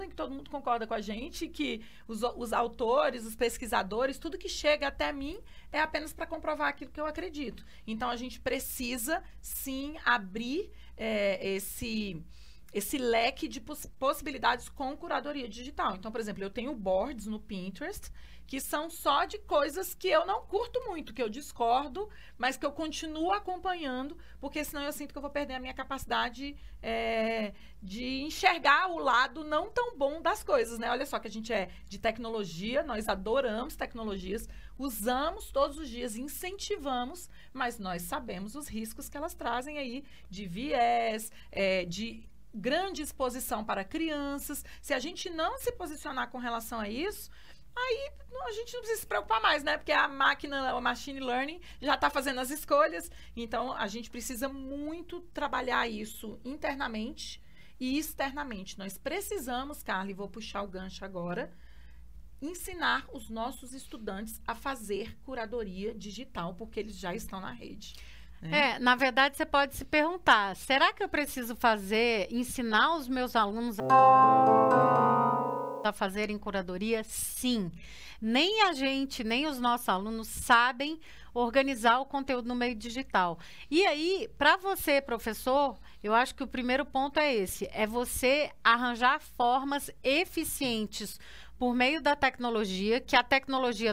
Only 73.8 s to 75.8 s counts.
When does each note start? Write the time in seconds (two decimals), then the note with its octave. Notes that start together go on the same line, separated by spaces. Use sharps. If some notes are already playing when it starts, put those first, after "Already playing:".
Already playing: C3
73.90 C4
73.99 G#3
74.22 A2
74.46 A3
74.71 C#3 B3
74.95 A#3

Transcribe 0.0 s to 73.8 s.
em que todo mundo concorda com a gente, que os, os autores, os pesquisadores, tudo que chega até mim é apenas para comprovar aquilo que eu acredito. Então a gente precisa sim abrir é, esse esse leque de poss possibilidades com curadoria digital. Então, por exemplo, eu tenho boards no Pinterest que são só de coisas que eu não curto muito, que eu discordo, mas que eu continuo acompanhando, porque senão eu sinto que eu vou perder a minha capacidade é, de enxergar o lado não tão bom das coisas, né? Olha só que a gente é de tecnologia, nós adoramos tecnologias, usamos todos os dias, incentivamos, mas nós sabemos os riscos que elas trazem aí de viés, é, de grande exposição para crianças. Se a gente não se posicionar com relação a isso, aí a gente não precisa se preocupar mais, né? Porque a máquina, o machine learning, já está fazendo as escolhas. Então, a gente precisa muito trabalhar isso internamente e externamente. Nós precisamos, Carla, e vou puxar o gancho agora, ensinar os nossos estudantes a fazer curadoria digital, porque eles já estão na rede. Né? É, na verdade, você pode se perguntar: será que eu preciso fazer, ensinar os meus alunos